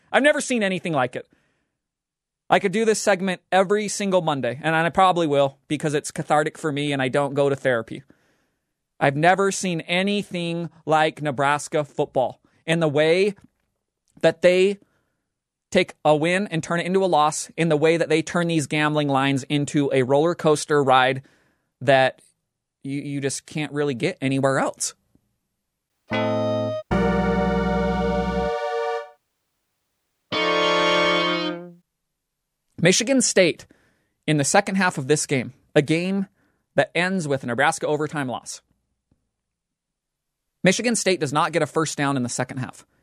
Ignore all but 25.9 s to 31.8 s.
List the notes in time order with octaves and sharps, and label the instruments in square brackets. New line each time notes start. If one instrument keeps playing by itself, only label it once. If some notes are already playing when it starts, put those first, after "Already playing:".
[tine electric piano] A2 C4 A4 [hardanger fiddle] D#5
[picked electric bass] B1 F3 G3 [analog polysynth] A#4 D5 F#5
[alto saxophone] F3 [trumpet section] G3 F4 C#6 [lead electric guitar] D#4 [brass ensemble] A4 D5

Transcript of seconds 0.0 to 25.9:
I've never seen anything like it. I could do this segment every single Monday, and I probably will because it's cathartic for me and I don't go to therapy. I've never seen anything like Nebraska football in the way that they take a win and turn it into a loss, in the way that they turn these gambling lines into a roller coaster ride that you, you just can't really get anywhere else.